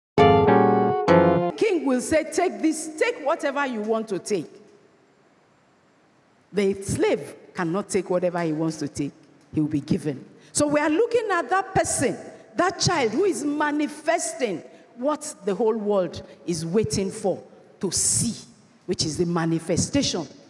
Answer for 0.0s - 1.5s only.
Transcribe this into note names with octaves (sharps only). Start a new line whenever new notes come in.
G#1 F2 G#4 A4 D5 F5
A#2 G3 C#4 F#4
F#2 E3 F3 F4